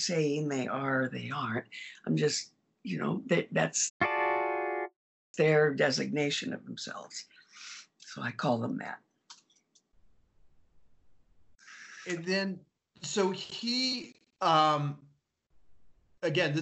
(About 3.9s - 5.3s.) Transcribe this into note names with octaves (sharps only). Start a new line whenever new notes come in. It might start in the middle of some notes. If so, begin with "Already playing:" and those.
F4 F#4 G#4 D5 A5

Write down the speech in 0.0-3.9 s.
saying they are or they aren't. I'm just, you know, that, that's